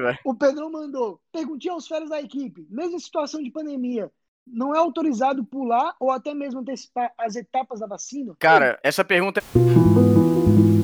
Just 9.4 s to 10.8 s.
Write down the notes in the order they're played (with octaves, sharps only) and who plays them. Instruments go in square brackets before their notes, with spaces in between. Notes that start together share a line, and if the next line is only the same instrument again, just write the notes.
[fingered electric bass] B2 [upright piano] F4
[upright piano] E3
[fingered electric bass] G#2
[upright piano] B3
E3
F4
[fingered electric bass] G#2
[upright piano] E3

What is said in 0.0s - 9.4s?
velho. O Pedrão mandou. Perguntinha aos férias da equipe. Mesma situação de pandemia não é autorizado pular ou até mesmo antecipar as etapas da vacina? Cara, essa pergunta